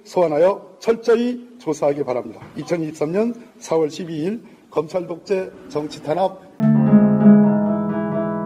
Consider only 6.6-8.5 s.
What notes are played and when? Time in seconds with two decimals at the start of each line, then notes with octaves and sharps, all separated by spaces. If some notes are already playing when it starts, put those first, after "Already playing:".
Already playing: D3 A3
6.75 F2
6.86 G#3
6.98 D3
7.20 E3 G#3
7.43 G#2
7.66 E3
7.89 E3
8.12 E3